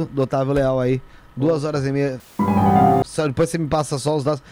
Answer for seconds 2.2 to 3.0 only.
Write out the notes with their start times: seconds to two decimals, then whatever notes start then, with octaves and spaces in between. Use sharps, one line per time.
2.39 G2 B5
2.48 G#5
2.57 A1 G5
2.66 F#5
2.75 C3 F5